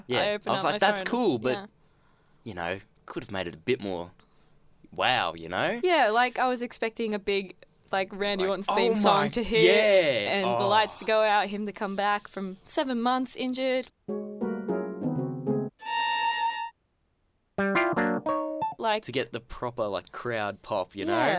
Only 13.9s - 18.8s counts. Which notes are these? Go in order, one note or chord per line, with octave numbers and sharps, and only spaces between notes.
G#3 F#4 C#5
G3 A3 A#3 F#4 A#4 B4
F#3 C#4 E4 F4 G#4 A#4
D#3 B3 C4 D#4
C#3 C4 F#4
C#3 G#3 A3 B3 C4 G#4
A5 A#5
G3
E4 F4 D5 F5 G5
F#3 A#3 D4
D#4 C#5
A5